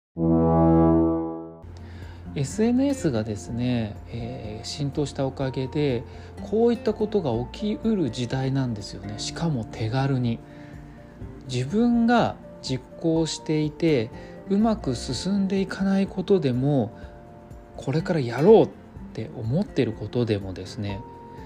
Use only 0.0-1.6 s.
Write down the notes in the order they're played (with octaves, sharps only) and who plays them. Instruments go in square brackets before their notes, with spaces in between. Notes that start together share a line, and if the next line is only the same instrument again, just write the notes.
[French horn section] E2 E3